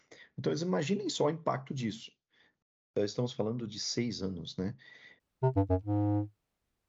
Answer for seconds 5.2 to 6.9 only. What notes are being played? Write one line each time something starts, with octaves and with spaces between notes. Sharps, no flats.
C3
G2
F#2
G#2